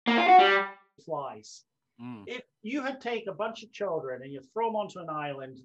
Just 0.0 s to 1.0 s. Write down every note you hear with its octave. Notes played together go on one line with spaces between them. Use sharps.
A#3
F4
F#4
G3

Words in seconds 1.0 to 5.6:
Flies. Mm. If you had take a bunch of children and you throw them onto an island,